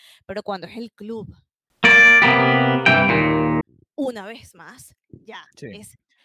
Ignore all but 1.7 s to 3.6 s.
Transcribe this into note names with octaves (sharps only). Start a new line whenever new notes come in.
A#3 D5
C3 A#3 B3 G4
C2 G2 E3 G5
D#2 A#2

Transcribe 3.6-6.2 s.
una vez más, ya es